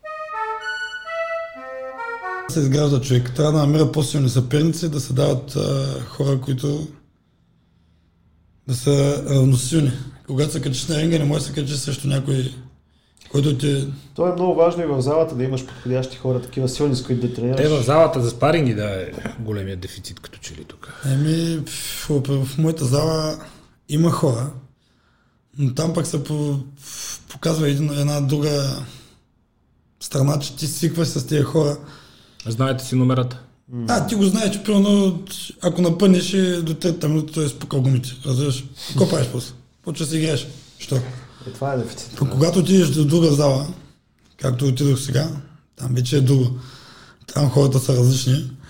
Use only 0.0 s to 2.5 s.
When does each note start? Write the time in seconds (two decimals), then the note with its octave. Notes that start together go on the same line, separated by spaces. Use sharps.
0.04 D#5
0.34 A4
0.61 F#6
1.06 E5
1.56 C4
1.97 A#4
2.22 F#4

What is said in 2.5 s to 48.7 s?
се изгражда човек. Трябва да намира по-силни съперници, да се дават а, хора, които да са равносилни. Когато се качиш на ринга, не можеш да се качиш срещу някой, който ти... То е много важно и в залата да имаш подходящи хора, такива силни, с които да тренираш. Те в залата за спаринги, да, е големият дефицит, като че ли тук. Еми, в, в, в моята зала има хора, но там пък се по, показва един, една друга страна, че ти свикваш с тези хора. Знаете си номерата? А, ти го знаеш, че примерно, ако напънеш до третата минута, той е спукал гумите. Разбираш? Какво правиш после? Почва си играеш. Що? Е, това е дефицит. Пък когато отидеш до друга зала, както отидох сега, там вече е друго. Там хората са различни.